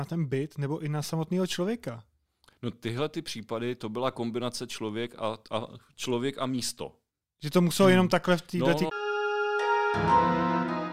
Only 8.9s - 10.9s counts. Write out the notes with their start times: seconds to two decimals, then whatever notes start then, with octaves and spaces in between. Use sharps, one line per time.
8.91 G#4 F6
9.59 A#4 A#5
9.94 D2 G#2 E3 F5 G#5
10.08 F3 B3 E4 B4 C5 A#5
10.68 D#4 G#5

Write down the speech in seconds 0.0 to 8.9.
ten byt, nebo i na samotného člověka. No tyhle ty případy, to byla kombinace člověk a, a člověk a místo. Že to muselo jenom takhle v této no, no,